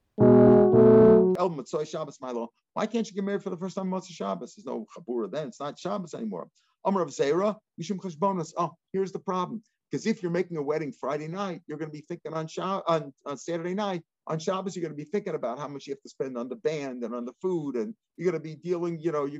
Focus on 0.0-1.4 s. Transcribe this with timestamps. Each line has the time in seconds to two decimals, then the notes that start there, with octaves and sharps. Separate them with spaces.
0.19 B2 G#3
0.46 F#4
0.73 B2 A3
1.00 F#3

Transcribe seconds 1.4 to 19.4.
El Mitzvah Shabbos, Milo. Why can't you get married for the first time on Shabbos? There's no Chabura then. It's not Shabbos anymore. Amr of Zera, Mishum Cheshbonas. Oh, here's the problem. Because if you're making a wedding Friday night, you're going to be thinking on, on, on Saturday night. On Shabbos, you're going to be thinking about how much you have to spend on the band and on the food, and you're going to be dealing, you know, you're